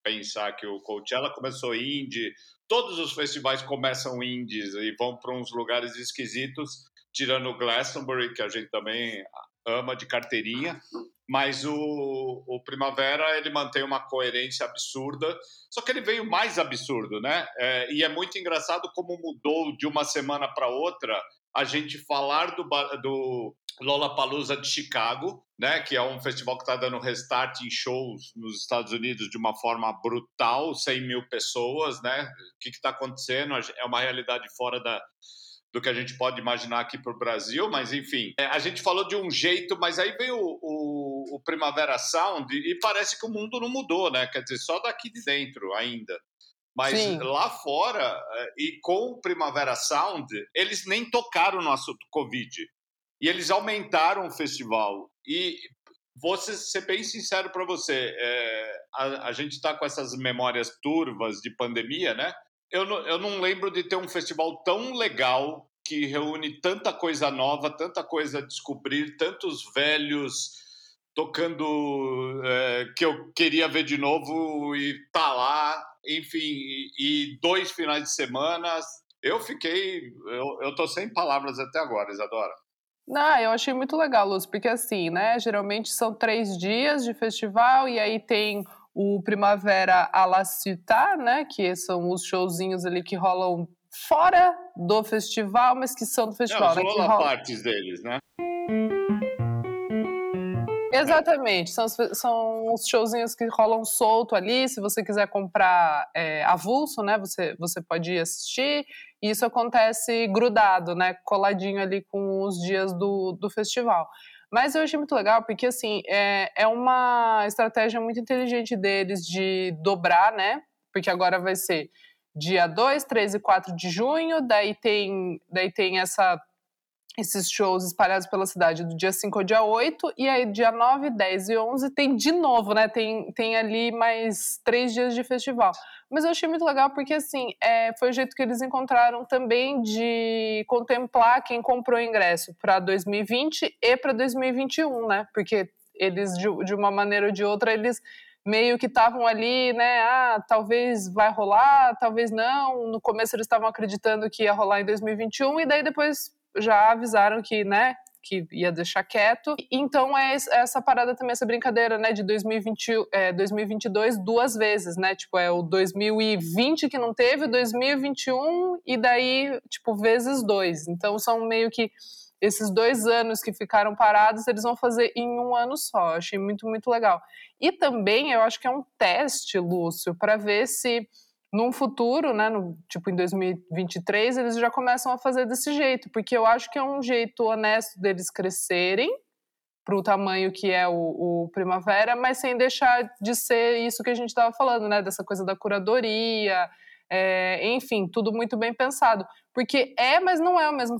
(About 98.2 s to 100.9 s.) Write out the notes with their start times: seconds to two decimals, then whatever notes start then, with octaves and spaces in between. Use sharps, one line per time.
98.39 F4
98.69 A3
98.90 G4
99.09 G#3
99.22 C5
99.39 A#2
99.64 F#4
99.90 A3
100.04 F#4
100.34 F#3
100.54 A#2
100.68 A4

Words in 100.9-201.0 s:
Exatamente, são, são os showzinhos que rolam solto ali, se você quiser comprar é, avulso, né, você, você pode ir assistir, e isso acontece grudado, né, coladinho ali com os dias do, do festival. Mas eu achei muito legal, porque assim, é, é uma estratégia muito inteligente deles de dobrar, né, porque agora vai ser dia 2, 3 e 4 de junho, daí tem, daí tem essa, esses shows espalhados pela cidade do dia 5 ao dia 8, e aí dia 9, 10 e 11 tem de novo, né, tem, tem ali mais três dias de festival. Mas eu achei muito legal porque, assim, é, foi o jeito que eles encontraram também de contemplar quem comprou ingresso para 2020 e para 2021, né, porque eles, de, de uma maneira ou de outra, eles meio que estavam ali, né? Ah, talvez vai rolar, talvez não. No começo eles estavam acreditando que ia rolar em 2021 e daí depois já avisaram que, né? Que ia deixar quieto. Então é essa parada também, essa brincadeira, né? De 2020, é, 2022 duas vezes, né? Tipo, é o 2020 que não teve, o 2021 e daí, tipo, vezes dois. Então são meio que esses dois anos que ficaram parados, eles vão fazer em um ano só. Achei muito, muito legal. E também eu acho que é um teste, Lúcio, para ver se num futuro, né, no, tipo em 2023, eles já começam a fazer desse jeito, porque eu acho que é um jeito honesto deles crescerem para o tamanho que é o, o, Primavera, mas sem deixar de ser isso que a gente estava falando, né, dessa coisa da curadoria, é, enfim, tudo muito bem pensado. Porque é, mas não é o mesmo